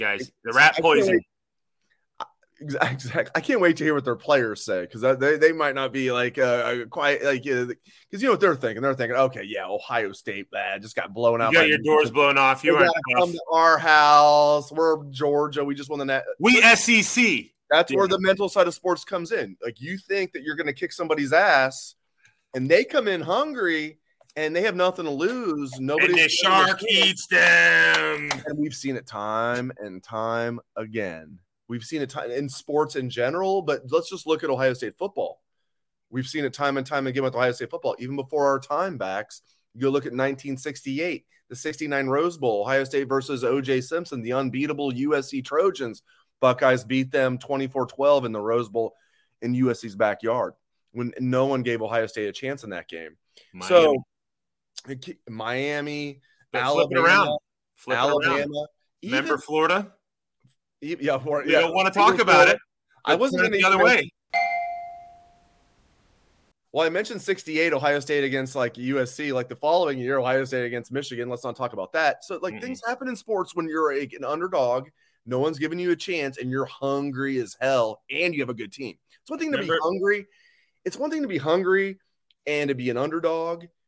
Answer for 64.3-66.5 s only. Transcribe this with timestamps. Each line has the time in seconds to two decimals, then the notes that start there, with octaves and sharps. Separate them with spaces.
64.34 F5 G5 C7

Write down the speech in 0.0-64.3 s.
guys. The rat poison. Exactly. I can't wait to hear what their players say because they, they might not be like uh, quite like because you know what they're thinking. They're thinking, okay, yeah, Ohio State bad just got blown out. You got your doors blown off. You gotta come to our house. We're Georgia. We just won the net. We SEC. That's Yeah. where the mental side of sports comes in. Like you think that you're going to kick somebody's ass, and they come in hungry, and they have nothing to lose. Nobody. the shark eats them. And we've seen it time and time again. We've seen it in sports in general, but let's just look at Ohio State football. We've seen it time and time again with Ohio State football, even before our time backs. You look at 1968, the 69 Rose Bowl, Ohio State versus OJ Simpson, the unbeatable USC Trojans. Buckeyes beat them 24 12 in the Rose Bowl in USC's backyard when no one gave Ohio State a chance in that game. So, Miami, flip it Alabama, around. Flip it around. Alabama, Remember Florida? Yeah, or, yeah. don't want to talk about it. I wasn't Turn going it to the other way.